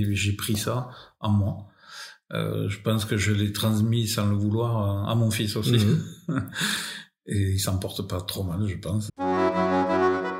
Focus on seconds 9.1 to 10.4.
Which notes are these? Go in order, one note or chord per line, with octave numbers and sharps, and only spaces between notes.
F#2 F#3 C#4
F#4
E4
F#2 F#3 E4
C#4
F#2 F#3 E4
F#4
F#4
B4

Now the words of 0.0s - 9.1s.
et j'ai pris ça en moi. Euh, je pense que je l'ai transmis sans le vouloir à mon fils aussi. Mhm. et il s'en porte pas trop mal, je pense.